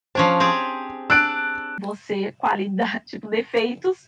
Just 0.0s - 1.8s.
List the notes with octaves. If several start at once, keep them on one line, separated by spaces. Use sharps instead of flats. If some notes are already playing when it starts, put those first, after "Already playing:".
F3 C#4 D4 C5
C4 G4 G#4
D4 D5 E6 F#6 D7